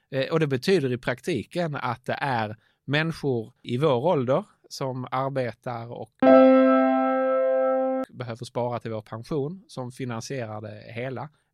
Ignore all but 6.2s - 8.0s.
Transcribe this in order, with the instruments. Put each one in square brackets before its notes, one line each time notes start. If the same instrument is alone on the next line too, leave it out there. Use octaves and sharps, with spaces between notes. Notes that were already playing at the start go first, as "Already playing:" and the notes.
[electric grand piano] C4 E5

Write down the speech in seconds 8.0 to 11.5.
behöver spara till vår pension som finansierar det hela.